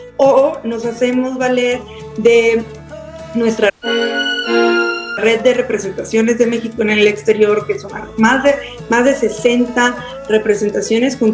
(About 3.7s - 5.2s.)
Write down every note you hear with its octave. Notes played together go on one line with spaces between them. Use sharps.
A#3 C#4 G#4 F#6
F#6
A#3 F4 G#4 F6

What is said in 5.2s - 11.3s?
red de representaciones de México en el exterior, que son más de, más de 60 representaciones con